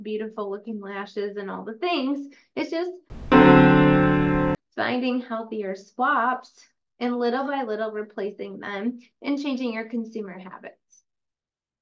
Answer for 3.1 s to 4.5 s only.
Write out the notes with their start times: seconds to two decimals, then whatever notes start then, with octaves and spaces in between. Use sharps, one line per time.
3.32 D3 F#3 C4